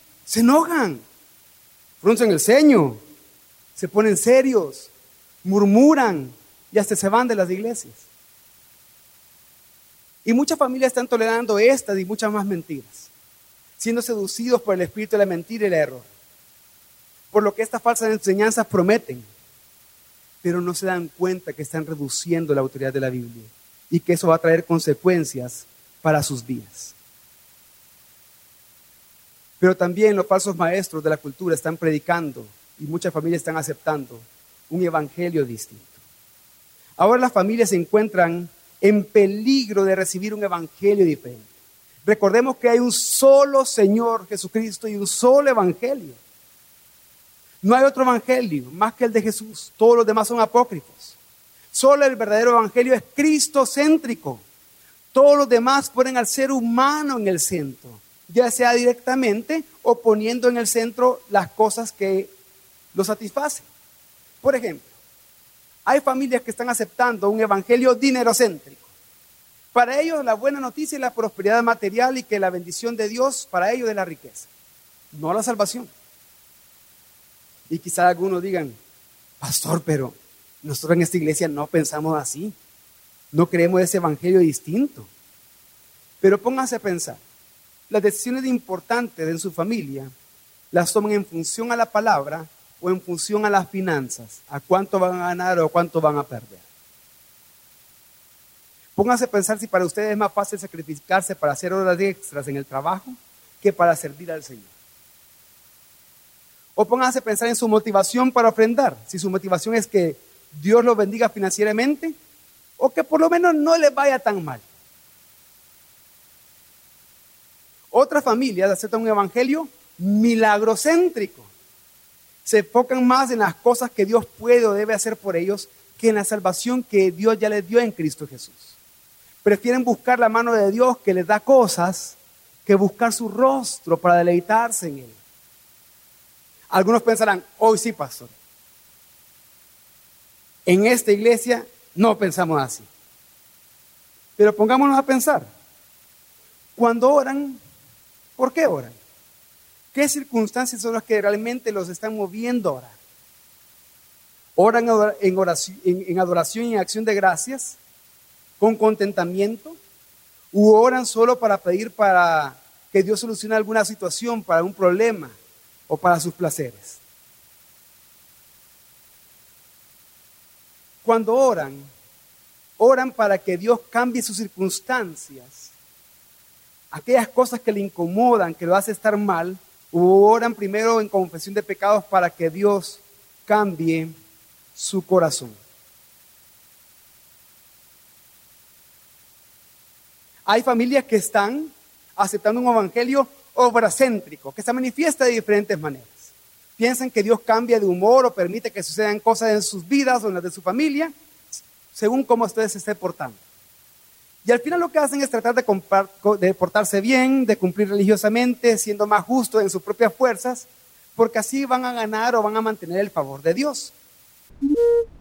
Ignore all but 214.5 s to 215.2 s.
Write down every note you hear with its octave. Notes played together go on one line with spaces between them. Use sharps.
C#4
D4
A#4